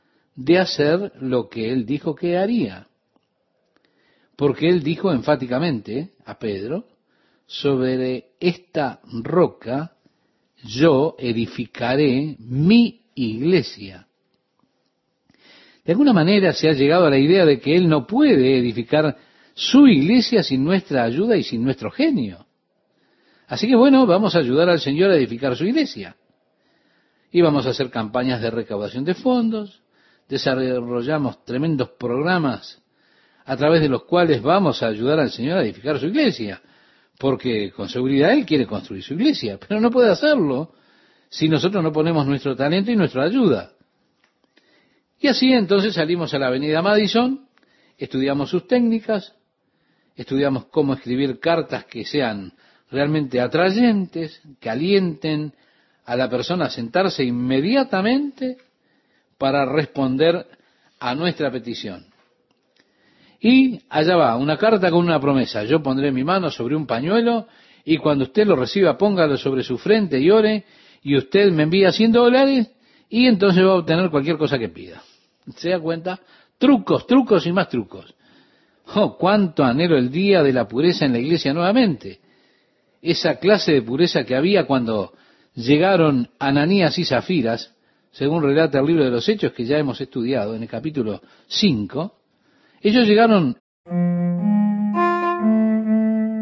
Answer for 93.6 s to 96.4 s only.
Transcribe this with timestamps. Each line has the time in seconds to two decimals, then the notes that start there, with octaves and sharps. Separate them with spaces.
93.87 F3
94.39 G#3
94.96 F4
95.40 A3
95.85 A3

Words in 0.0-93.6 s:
de hacer lo que Él dijo que haría. Porque Él dijo enfáticamente a Pedro, sobre esta roca yo edificaré mi iglesia. De alguna manera se ha llegado a la idea de que Él no puede edificar su iglesia sin nuestra ayuda y sin nuestro genio. Así que bueno, vamos a ayudar al Señor a edificar su iglesia. Y vamos a hacer campañas de recaudación de fondos, desarrollamos tremendos programas a través de los cuales vamos a ayudar al Señor a edificar su iglesia porque con seguridad Él quiere construir su iglesia, pero no puede hacerlo si nosotros no ponemos nuestro talento y nuestra ayuda. Y así entonces salimos a la avenida Madison, estudiamos sus técnicas, estudiamos cómo escribir cartas que sean realmente atrayentes, que alienten a la persona a sentarse inmediatamente para responder a nuestra petición. Y allá va, una carta con una promesa. Yo pondré mi mano sobre un pañuelo y cuando usted lo reciba póngalo sobre su frente y ore y usted me envía 100 dólares y entonces va a obtener cualquier cosa que pida. ¿Se da cuenta? Trucos, trucos y más trucos. Oh, cuánto anhelo el día de la pureza en la iglesia nuevamente. Esa clase de pureza que había cuando llegaron Ananías y Zafiras, según relata el libro de los Hechos que ya hemos estudiado en el capítulo 5, ellos llegaron